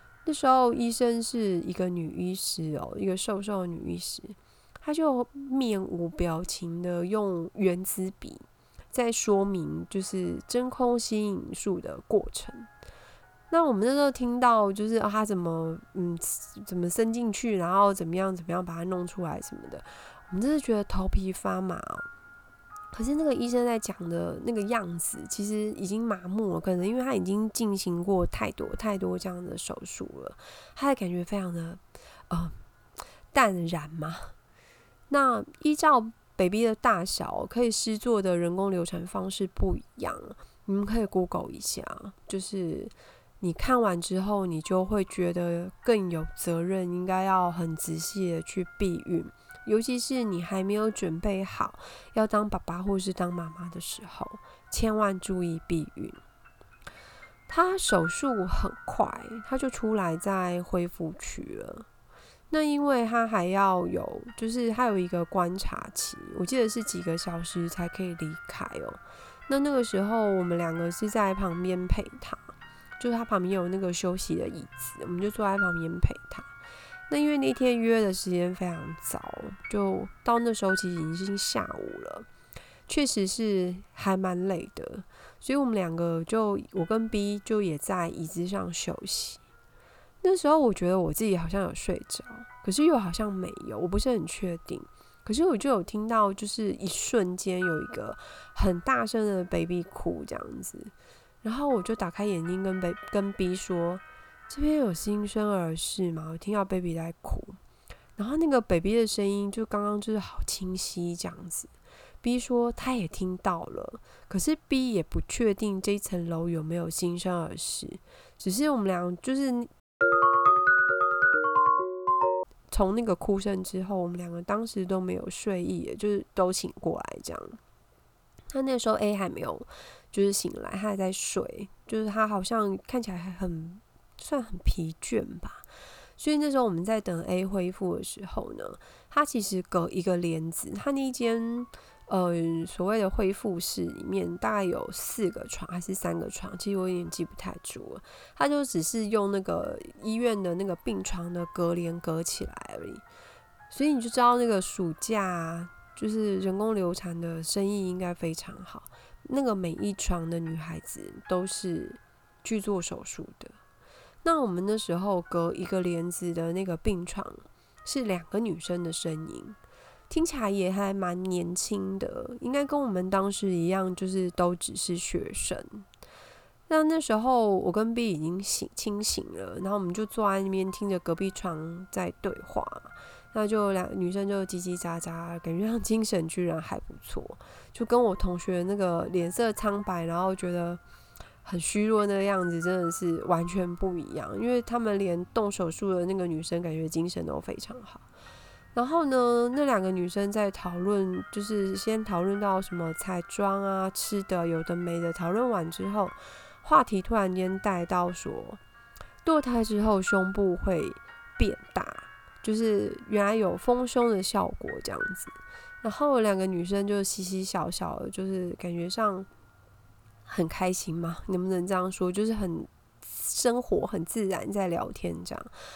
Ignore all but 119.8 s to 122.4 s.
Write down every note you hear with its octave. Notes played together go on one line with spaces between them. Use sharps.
F4 A#4 C#5 F6
D#6
C#6
C#6
F#4 C#5 D#6
D#6
F#6
F#6
F#4 A#4 C#5 F6
D#6
F6
F#6
D#4 A#4 C#5 F6
C#6
C6
C#6
F#4 C#5
C6
F#4 A#4 C#5 A#5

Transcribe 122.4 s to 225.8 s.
从那个哭声之后，我们两个当时都没有睡意，就是都醒过来这样。他那时候 A 还没有 就是醒来，他还在睡，就是他好像看起来还很算很疲倦吧。所以那时候我们在等 A 恢复的时候呢，他其实隔一个帘子，他那间呃所谓的恢复室里面大概有四个床还是三个床，其实我有点记不太住了。他就只是用那个医院的那个病床的隔帘隔起来而已。所以你就知道那个暑假就是人工流产的生意应该非常好，那个每一床的女孩子都是去做手术的。那我们那时候隔一个帘子的那个病床是两个女生的声音，听起来也还蛮年轻的，应该跟我们当时一样，就是都只是学生。那那时候我跟 B 已经醒清醒了，然后我们就坐在那边听着隔壁床在对话，那就两女生就叽叽喳喳，感觉上精神居然还不错，就跟我同学那个脸色苍白，然后觉得。很虚弱那个样子，真的是完全不一样。因为他们连动手术的那个女生，感觉精神都非常好。然后呢，那两个女生在讨论，就是先讨论到什么彩妆啊、吃的，有的没的。讨论完之后，话题突然间带到说，堕胎之后胸部会变大，就是原来有丰胸的效果这样子。然后两个女生就嘻嘻笑笑的，就是感觉上。很开心吗？能不能这样说？就是很生活很自然在聊天这样，